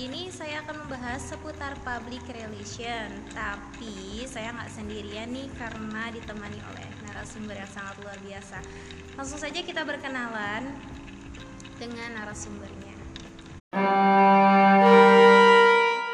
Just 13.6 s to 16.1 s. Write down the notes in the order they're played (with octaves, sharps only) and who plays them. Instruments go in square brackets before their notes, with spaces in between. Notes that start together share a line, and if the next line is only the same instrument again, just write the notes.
[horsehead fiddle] G3
[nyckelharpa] A#4 B5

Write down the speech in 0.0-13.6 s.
ini saya akan membahas seputar public relation. Tapi saya nggak sendirian nih karena ditemani oleh narasumber yang sangat luar biasa. Langsung saja kita berkenalan dengan narasumbernya.